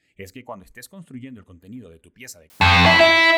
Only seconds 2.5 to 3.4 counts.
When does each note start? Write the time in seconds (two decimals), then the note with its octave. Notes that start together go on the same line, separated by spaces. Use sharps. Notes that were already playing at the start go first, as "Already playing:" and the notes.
2.61 F2
2.86 E4
3.00 E4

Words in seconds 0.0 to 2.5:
es que cuando estés construyendo el contenido de tu pieza de